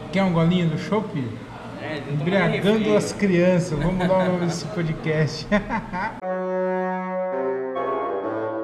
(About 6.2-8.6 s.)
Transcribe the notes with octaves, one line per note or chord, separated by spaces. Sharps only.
F#3
C3
C#2 C3 F4 G#4 C#6
G2
A2